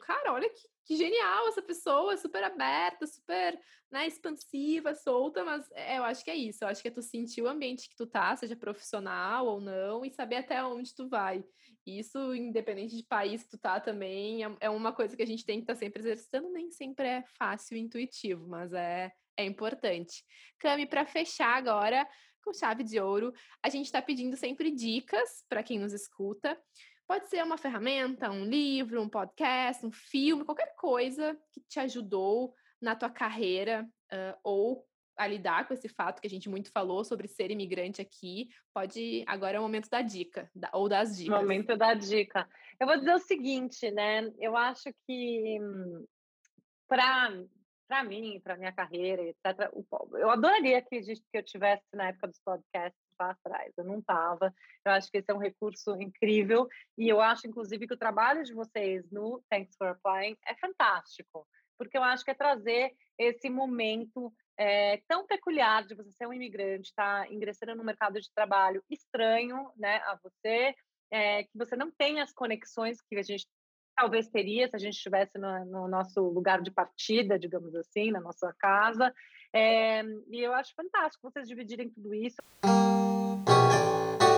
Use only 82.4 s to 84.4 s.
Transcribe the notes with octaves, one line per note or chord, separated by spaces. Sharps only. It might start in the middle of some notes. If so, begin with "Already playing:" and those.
G3 A#3
A#1 B2 C#4 G4 C#5 D#6
A1 D5 G5 G#5
A2 F#4 G4 D5 C#6 D#6